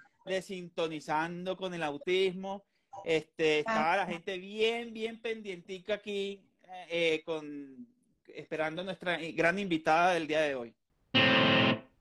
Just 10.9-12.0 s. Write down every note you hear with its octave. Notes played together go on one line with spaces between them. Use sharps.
A2 C4